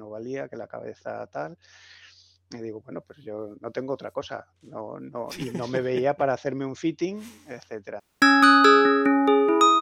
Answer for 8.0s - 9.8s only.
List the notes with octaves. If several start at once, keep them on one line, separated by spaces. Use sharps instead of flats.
C#4 E6 G#6
C#4 D#6 F#6
G#4 E6 G#6
C#4
C#4
G#4
E4
D#6